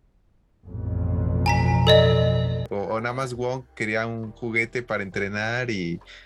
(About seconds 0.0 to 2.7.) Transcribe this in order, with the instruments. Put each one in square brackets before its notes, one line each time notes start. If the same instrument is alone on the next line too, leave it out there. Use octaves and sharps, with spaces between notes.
[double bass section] A1 F2 B2
[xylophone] G#5 A#5 B6
A4 D5 D#5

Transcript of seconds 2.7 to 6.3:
O, nada más Wong quería un juguete para entrenar y,